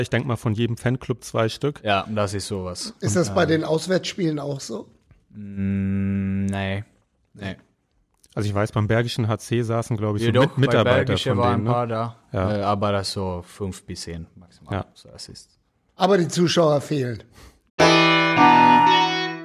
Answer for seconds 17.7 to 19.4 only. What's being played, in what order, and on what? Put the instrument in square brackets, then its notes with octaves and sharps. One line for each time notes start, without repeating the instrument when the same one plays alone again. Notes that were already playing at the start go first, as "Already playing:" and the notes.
[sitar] E3 [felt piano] G4 A4 D#5 [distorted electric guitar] D5
[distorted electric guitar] B2 [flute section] D4 D5 A#5 [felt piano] F#5 D6
[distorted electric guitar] F#4